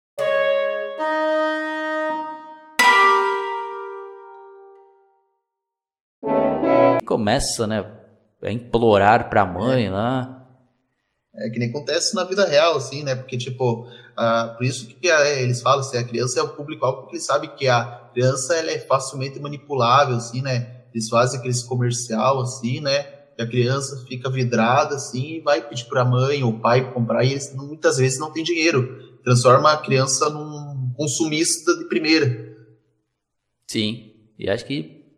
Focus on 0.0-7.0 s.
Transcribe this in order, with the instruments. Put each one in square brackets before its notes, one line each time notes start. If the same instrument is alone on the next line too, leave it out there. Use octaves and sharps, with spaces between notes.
[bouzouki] G#3 [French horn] C#5
[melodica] D#4 D#5
[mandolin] G4 A#4 [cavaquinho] B5
[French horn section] D#2 A3 B3 C#4 A4 A#4
B2 C#4 E4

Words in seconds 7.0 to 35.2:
começa né, a implorar pra mãe é. lá. É que nem acontece na vida real, assim, né? Porque, tipo, uh, por isso que eles falam assim, a criança é o público-alvo, porque eles sabem que a criança ela é facilmente manipulável, assim, né? Eles fazem aquele comercial, assim, né? E a criança fica vidrada, assim, e vai pedir pra mãe ou pai comprar, e eles muitas vezes não tem dinheiro transforma a criança num consumista de primeira. Sim, e acho que